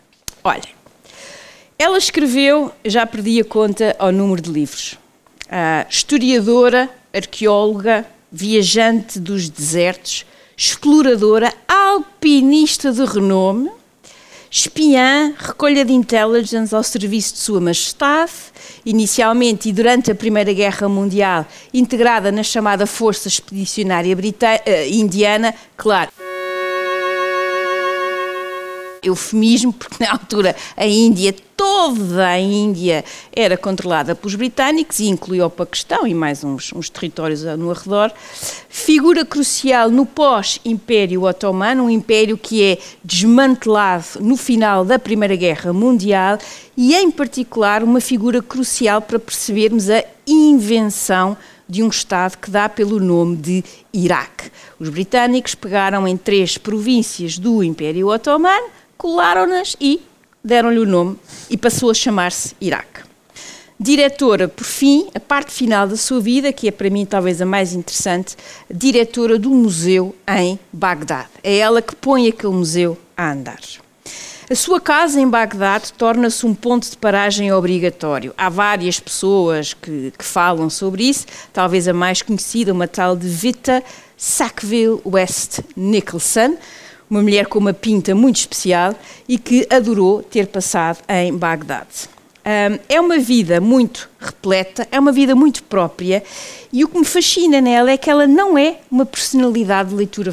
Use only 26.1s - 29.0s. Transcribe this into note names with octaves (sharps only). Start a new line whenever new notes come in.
F#4 C#5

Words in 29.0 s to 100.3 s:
eufemismo, porque na altura a Índia toda a Índia era controlada pelos britânicos e incluiu o Paquistão e mais uns, uns territórios no arredor. Figura crucial no pós-Império Otomano, um império que é desmantelado no final da Primeira Guerra Mundial e, em particular, uma figura crucial para percebermos a invenção de um Estado que dá pelo nome de Iraque. Os britânicos pegaram em três províncias do Império Otomano, colaram-nas e deram-lhe o nome e passou a chamar-se Iraque. Diretora, por fim, a parte final da sua vida, que é para mim talvez a mais interessante, diretora do museu em Bagdade. É ela que põe aquele museu a andar. A sua casa em Bagdade torna-se um ponto de paragem obrigatório. Há várias pessoas que, que, falam sobre isso, talvez a mais conhecida, uma tal de Vita Sackville West Nicholson, uma mulher com uma pinta muito especial e que adorou ter passado em Bagdade. É uma vida muito repleta, é uma vida muito própria e o que me fascina nela é que ela não é uma personalidade de leitura